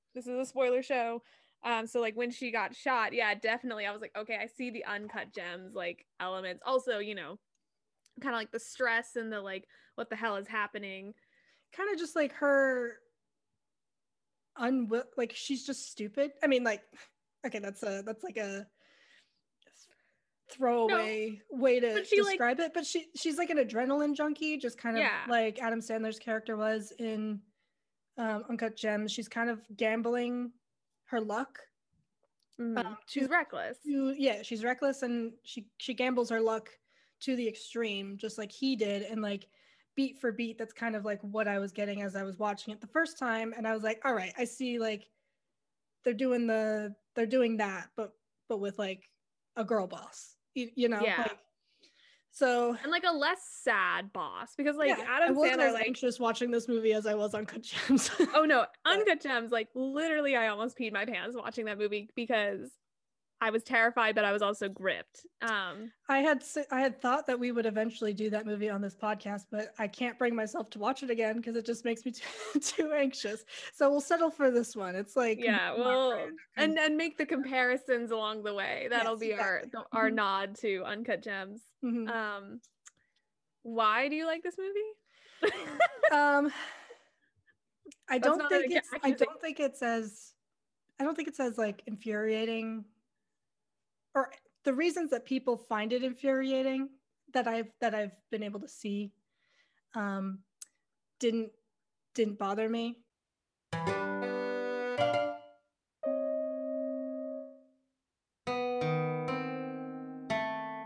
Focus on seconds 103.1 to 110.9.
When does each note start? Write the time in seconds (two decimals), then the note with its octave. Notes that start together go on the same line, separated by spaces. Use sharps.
103.73 E3
103.87 G3 D4 B4
104.22 B3
104.98 B2 D4 F5
105.13 D4 F5
106.03 C4 C#5 D#5
108.47 B3
108.81 D#3
109.28 C4
110.30 A3